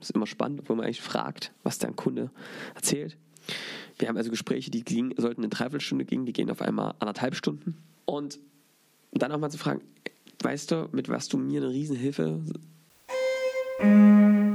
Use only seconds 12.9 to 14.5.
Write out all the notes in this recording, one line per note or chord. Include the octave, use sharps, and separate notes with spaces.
C5
G#3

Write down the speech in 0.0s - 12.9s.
Ist immer spannend, obwohl man eigentlich fragt, was dein Kunde erzählt. Wir haben also Gespräche, die gingen, sollten eine Dreiviertelstunde gehen, die gehen auf einmal anderthalb Stunden. Und dann auch mal zu fragen, weißt du, mit was du mir eine Riesenhilfe